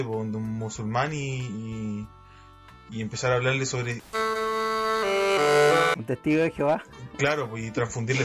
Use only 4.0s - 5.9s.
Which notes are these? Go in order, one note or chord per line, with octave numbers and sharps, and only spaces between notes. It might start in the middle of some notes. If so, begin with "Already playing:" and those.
A3
A3
G3
D3
E3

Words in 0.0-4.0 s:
donde un musulmán y, y, y empezar a hablarle sobre,